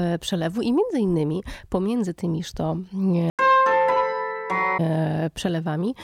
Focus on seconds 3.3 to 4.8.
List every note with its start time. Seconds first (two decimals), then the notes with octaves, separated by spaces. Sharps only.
3.39 C5
3.66 A4
3.88 B5
4.50 F#3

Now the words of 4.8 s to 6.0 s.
przelewami